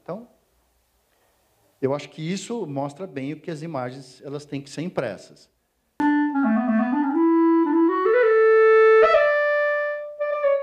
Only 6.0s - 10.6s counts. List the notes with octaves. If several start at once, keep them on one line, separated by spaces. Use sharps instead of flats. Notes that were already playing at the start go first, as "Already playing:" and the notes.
Already playing: D4
C#4
A3
B3
A3
B3
D4
C#4
D4
E4
D4
E4
F#4
A4
B4
A4
E5
D5
D5
D5
C#5